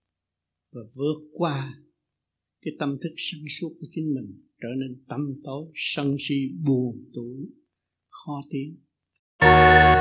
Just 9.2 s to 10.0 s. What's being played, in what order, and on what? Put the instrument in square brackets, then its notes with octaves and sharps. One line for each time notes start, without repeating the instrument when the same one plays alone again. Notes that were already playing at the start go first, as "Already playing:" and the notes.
[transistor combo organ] D#2 C#5 [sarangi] F#4 [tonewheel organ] A#4 A5